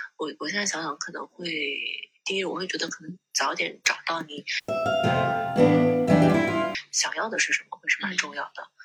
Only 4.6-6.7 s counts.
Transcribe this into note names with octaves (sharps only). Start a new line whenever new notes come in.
E5
F5
F2 C3 F3 A3
A2 E3 B3 D4
F2 E3 G3 D4 E5
G4
F4
E4
F4